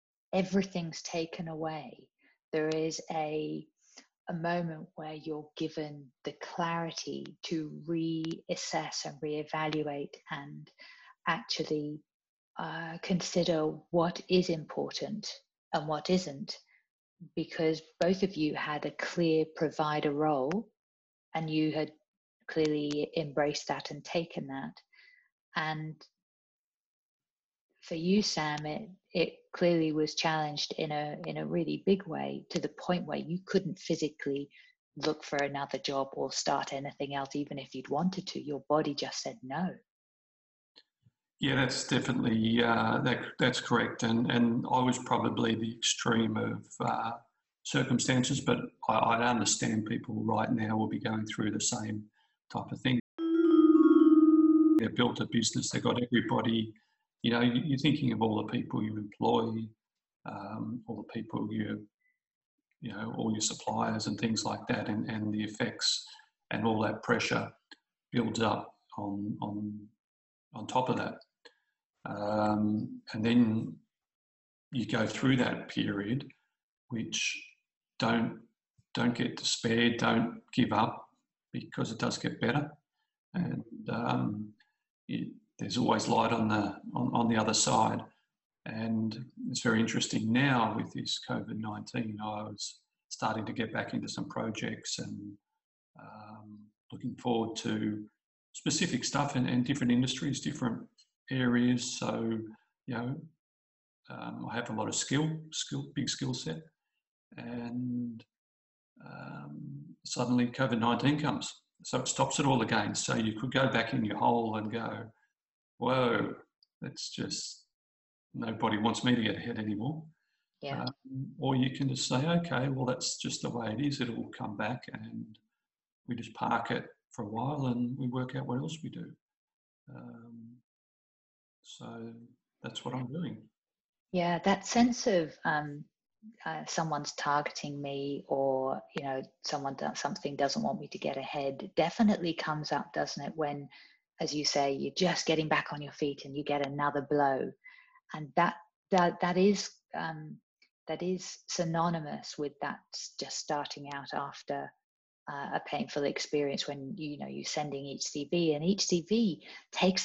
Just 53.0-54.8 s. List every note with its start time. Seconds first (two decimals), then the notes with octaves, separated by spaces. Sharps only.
53.18 E4
53.34 F4
53.44 D#4
53.51 E4
53.75 C#4
53.83 F4
53.92 E4
54.00 D#4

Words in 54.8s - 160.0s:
They've built a business, they've got everybody you know, you're thinking of all the people you employ, um, all the people you, you know, all your suppliers and things like that, and, and the effects and all that pressure builds up on on on top of that, um, and then you go through that period, which don't don't get despaired, don't give up because it does get better, and um, it, there's always light on the on, on the other side. And it's very interesting now with this COVID 19. I was starting to get back into some projects and um, looking forward to specific stuff and, and, different industries, different areas. So, you know, um, I have a lot of skill, skill, big skill set. And um, suddenly COVID 19 comes. So it stops it all again. So you could go back in your hole and go, whoa, that's just nobody wants me to get ahead anymore. Yeah. Um, or you can just say, okay, well, that's just the way it is. It'll come back and we just park it for a while and we work out what else we do. Um, so that's what I'm doing. Yeah, that sense of um, uh, someone's targeting me or you know someone does something doesn't want me to get ahead definitely comes up doesn't it when as you say you're just getting back on your feet and you get another blow. And that that that is um, that is synonymous with that just starting out after uh, a painful experience when you know you're sending each CV and each CV takes